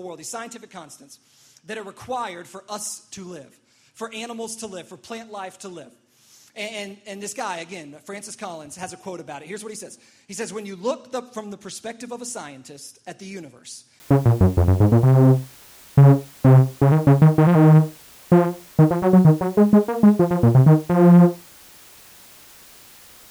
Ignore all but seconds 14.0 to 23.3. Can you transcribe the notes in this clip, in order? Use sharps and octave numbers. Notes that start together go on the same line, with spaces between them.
C#3
A#2
F#2
F2
F#2
G#2
A#2
C3
C#3
C3
C#3
D#3
C#3
D#3
D#3
F3
D#3
F3
D#3
F3
F#3
F#3
D#3
F#3
G#3
G#3
A#3
G#3
F3
F3
A#2
C3
D#3
F3